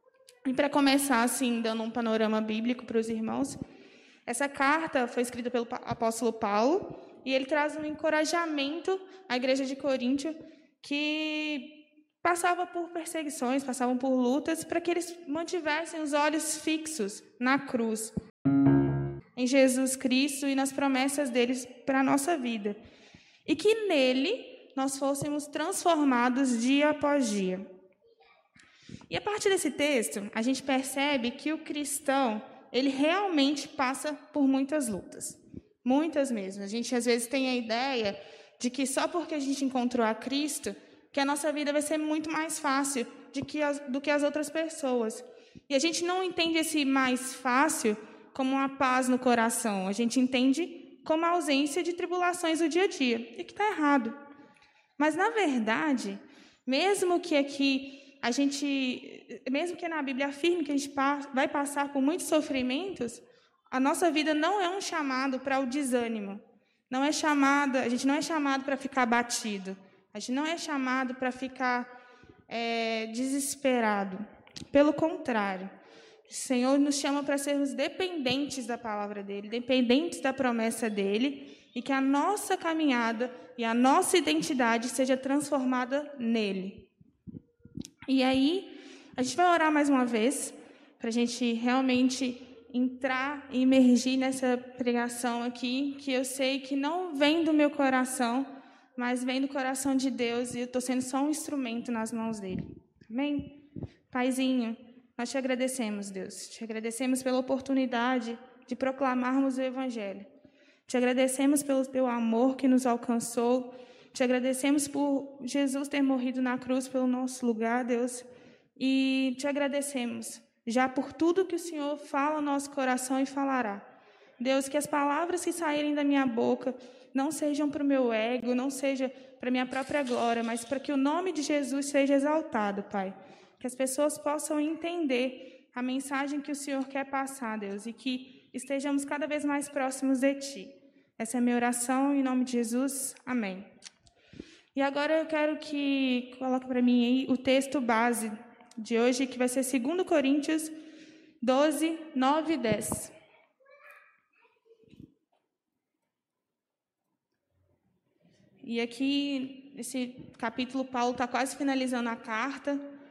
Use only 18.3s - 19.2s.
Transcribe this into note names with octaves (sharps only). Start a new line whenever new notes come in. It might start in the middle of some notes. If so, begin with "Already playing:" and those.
C#3
C#2
C#2